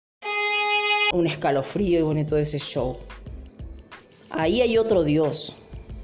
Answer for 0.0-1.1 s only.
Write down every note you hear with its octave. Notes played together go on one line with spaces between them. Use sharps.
G#4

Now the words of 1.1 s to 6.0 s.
Un escalofrío y bonito ese show. Ahí hay otro Dios.